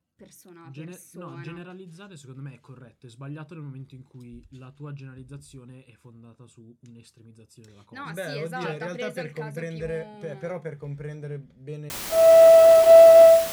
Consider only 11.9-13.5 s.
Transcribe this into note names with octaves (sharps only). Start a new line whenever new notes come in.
E5
E5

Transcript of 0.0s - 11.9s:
persona a Gene- persona. no, generalizzare secondo me è corretto. È sbagliato nel momento in cui la tua generalizzazione è fondata su un'estremizzazione della cosa. No, Beh, sì, oddio, esatto, in realtà per comprendere, più- per- però per comprendere bene